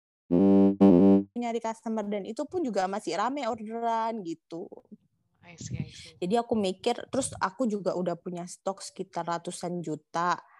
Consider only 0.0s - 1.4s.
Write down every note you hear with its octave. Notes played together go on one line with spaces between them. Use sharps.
F2
G2
G2
F2
G2